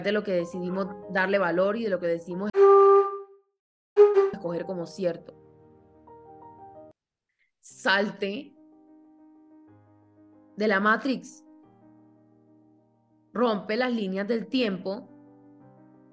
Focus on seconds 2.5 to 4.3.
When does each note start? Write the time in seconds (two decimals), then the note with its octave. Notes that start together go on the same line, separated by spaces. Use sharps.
2.56 G4
3.97 G#4
4.15 G4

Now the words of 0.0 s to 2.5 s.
de lo que decidimos darle valor y de lo que decidimos